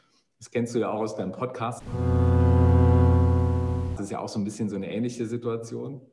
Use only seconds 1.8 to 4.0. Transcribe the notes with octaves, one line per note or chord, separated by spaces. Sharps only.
F2 B2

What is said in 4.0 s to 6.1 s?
Das ist ja auch so ein bisschen so eine ähnliche Situation.